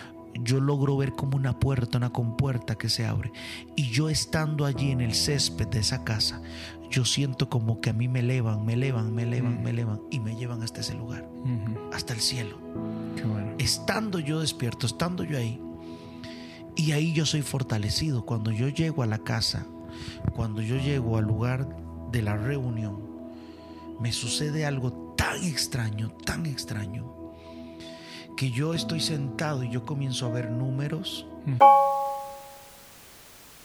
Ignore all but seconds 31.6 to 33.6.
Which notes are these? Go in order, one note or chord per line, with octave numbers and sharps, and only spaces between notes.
C#5 G#5 A#5 C#6